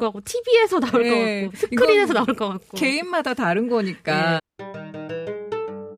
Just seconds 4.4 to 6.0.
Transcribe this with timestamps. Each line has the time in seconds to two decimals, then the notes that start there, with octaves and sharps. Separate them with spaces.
4.59 G3
4.74 D#3
4.94 D#3
5.09 E3
5.27 G#3
5.52 A4
5.68 G2